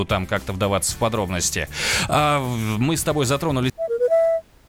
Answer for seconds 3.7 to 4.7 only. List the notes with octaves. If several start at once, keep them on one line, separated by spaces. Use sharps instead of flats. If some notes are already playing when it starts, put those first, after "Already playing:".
E5
A#4
B4
E5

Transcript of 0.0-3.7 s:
там как-то вдаваться в подробности. А, мы с тобой затронули